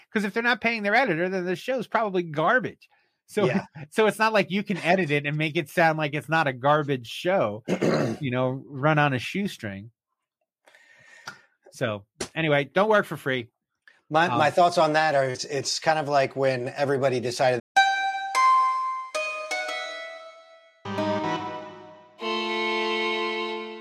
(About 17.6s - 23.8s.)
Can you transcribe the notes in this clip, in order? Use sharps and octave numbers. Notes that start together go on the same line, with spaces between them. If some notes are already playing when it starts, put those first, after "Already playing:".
G5
C6
D#5
F#5
E5
G#2 G3
D#4
E3 F#4 B4
A3 F4